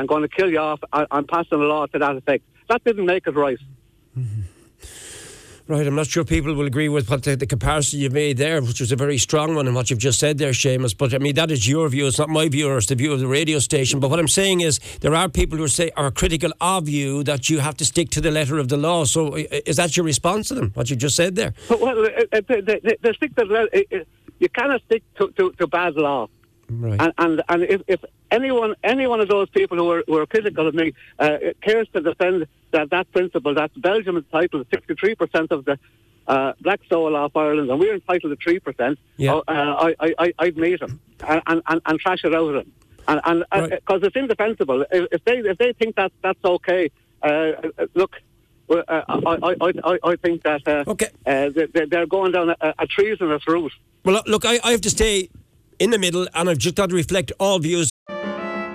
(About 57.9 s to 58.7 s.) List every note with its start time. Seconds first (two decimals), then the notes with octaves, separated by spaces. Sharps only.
58.08 F3 D5
58.23 G#3 C#4
58.38 F3 E5
58.53 G#3 C#4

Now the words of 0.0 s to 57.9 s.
I'm going to kill you off. I, I'm passing a law to that effect." That didn't make it right. Right, I'm not sure people will agree with what the, the comparison you made there, which was a very strong one, and what you've just said there, Seamus. But I mean, that is your view. It's not my view, or it's the view of the radio station. But what I'm saying is, there are people who say are critical of you that you have to stick to the letter of the law. So, is that your response to them? What you just said there? Well, uh, they, they, they stick to the, uh, uh, you cannot stick to, to, to bad law. Right. And and, and if, if anyone any one of those people who are, who are critical of me uh, cares to defend that, that principle, that Belgium is entitled to 63% of the uh, black sole off Ireland, and we're entitled to 3%, Yeah. uh, I, I, I, I'd meet them and, and, and, trash it out of them. And and Right. because it's indefensible. If, if they if they think that that's okay, uh, uh, look, well, uh, I, I, I, I think that uh, Okay. uh, they, they're going down a, a treasonous route. Well, look, I, I have to stay in the middle, and I've just got to reflect all views.